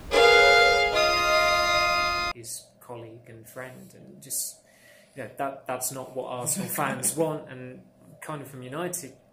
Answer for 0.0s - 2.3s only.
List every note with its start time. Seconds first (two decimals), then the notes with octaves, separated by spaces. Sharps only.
0.10 G#4 A#4 B4 C#5 F5
0.93 F4 D#5 D#6